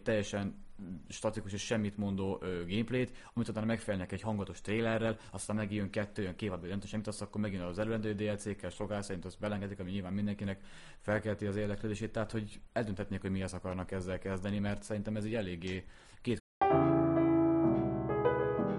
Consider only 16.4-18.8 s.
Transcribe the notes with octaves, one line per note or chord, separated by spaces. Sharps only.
G4
E2 C#3 E3 E4
E4
C#2 B2 G3
G#4
B4
G#4
D#3 G3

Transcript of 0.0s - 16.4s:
teljesen statikus és semmit mondó ö, gameplayt, amit utána megfelelnek egy hangatos trailerrel, aztán megjön kettő, jön kévad, vagy nem semmit, azt akkor megint az előrendő DLC-kkel, sokkal szerint azt belengedik, ami nyilván mindenkinek felkelti az érdeklődését, tehát hogy eldönthetnék, hogy mihez akarnak ezzel kezdeni, mert szerintem ez így eléggé két